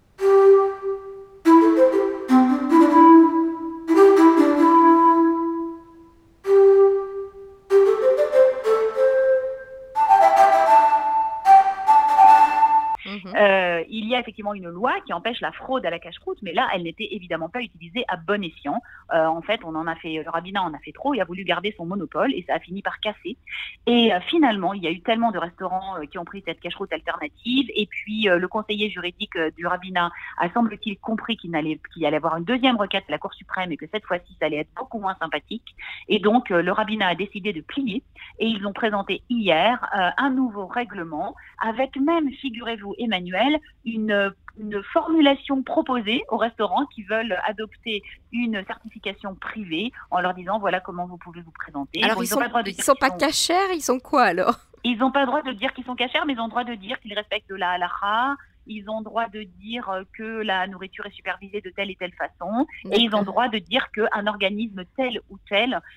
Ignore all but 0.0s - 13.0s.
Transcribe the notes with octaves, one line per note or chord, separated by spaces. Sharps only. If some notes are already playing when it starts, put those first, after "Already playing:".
G4
E4
A4
C5
G4
C4
D4
E4
D4
E4
E4
G4
E4
D4
E4
G4
G4
A4
C5
D5
C5
A4
C5
A5
G5
E5
G5
E5
A5
G5
A5
A5
G5
A5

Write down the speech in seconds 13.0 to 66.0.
Mhm. Euh, il y a effectivement une loi qui empêche la fraude à la cache-route, mais là, elle n'était évidemment pas utilisée à bon escient. Euh, en fait, on en a fait, le rabbinat en a fait trop, il a voulu garder son monopole et ça a fini par casser. Et euh, finalement, il y a eu tellement de restaurants qui ont pris cette cache-route alternative, et puis le conseiller juridique du rabbinat a semble-t-il compris qu'il allait, qu'il allait avoir une deuxième requête à la Cour suprême et que cette fois-ci, ça allait être beaucoup moins sympathique. Et donc, le rabbinat a décidé de plier et ils ont présenté hier euh, un nouveau règlement avec même, figurez-vous, Emmanuel, une, formulation proposée aux restaurants qui veulent adopter une certification privée en leur disant voilà comment vous pouvez vous présenter. Alors ils, sont, pas, ils sont pas cachers, ils sont quoi alors? Ils n'ont pas le droit de dire qu'ils sont cachers, mais ils ont le droit de dire qu'ils respectent la halakha, ils ont droit de dire euh, que la nourriture est supervisée de telle et telle façon, et ils ont droit de dire qu'un organisme tel ou tel